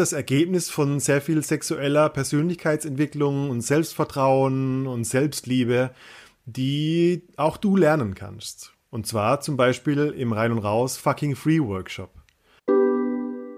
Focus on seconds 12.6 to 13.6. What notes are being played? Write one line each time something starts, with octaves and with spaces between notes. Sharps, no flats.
B3 D4 G4 B4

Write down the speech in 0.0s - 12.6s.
das Ergebnis von sehr viel sexueller Persönlichkeitsentwicklung und Selbstvertrauen und Selbstliebe, die auch du lernen kannst. Und zwar zum Beispiel im Rein und Raus Fucking Free Workshop.